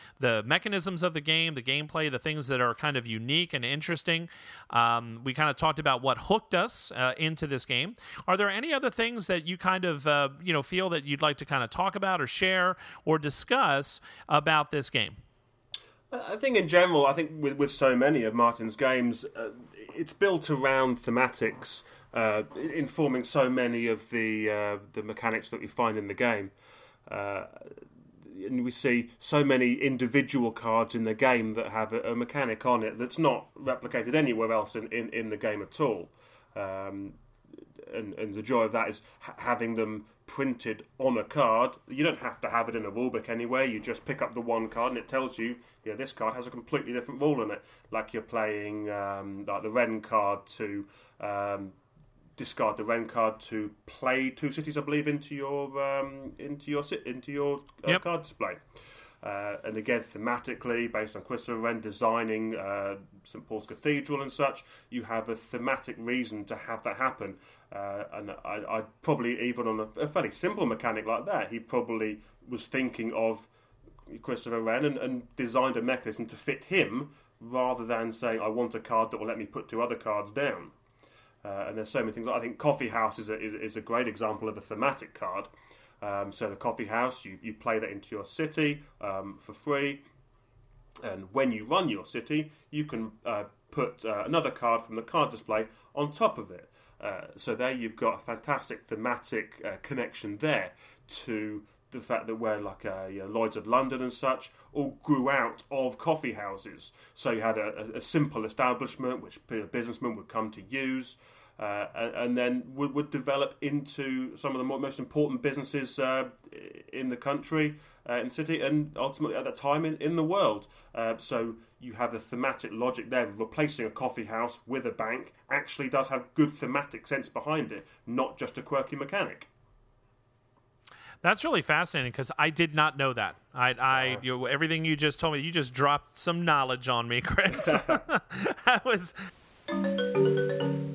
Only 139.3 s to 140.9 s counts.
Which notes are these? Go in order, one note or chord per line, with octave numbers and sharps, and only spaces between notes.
G3 C#4 E4 D5
C#5
B4
D3 F#3 C#4 G4
A#4
B4
C#5
D3 F#3 C#4 A#4